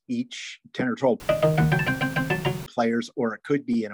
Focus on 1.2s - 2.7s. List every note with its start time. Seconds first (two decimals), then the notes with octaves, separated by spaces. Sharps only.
1.29 D4 D#5
1.43 D#3 D#5
1.58 D#2 F#5
1.72 F#3 G5
1.79 A5
1.87 C4 G5
2.01 C4 G5
2.16 C4 G5
2.30 F#3 A5
2.45 F#3 A#5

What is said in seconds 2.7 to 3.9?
players, or it could be an